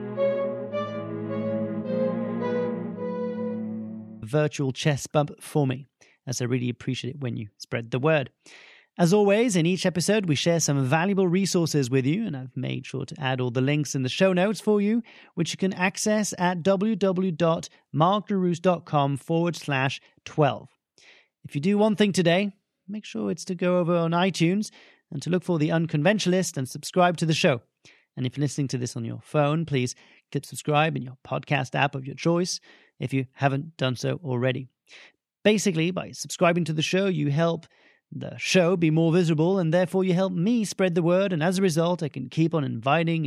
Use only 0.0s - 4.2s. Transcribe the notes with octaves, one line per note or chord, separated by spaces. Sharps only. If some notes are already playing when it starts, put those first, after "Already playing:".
Already playing: B2 G#3
C#5
A2 E3 G#3 D5
C#5
A#2 F3 G#3 C5
B4
A2 F#3 B4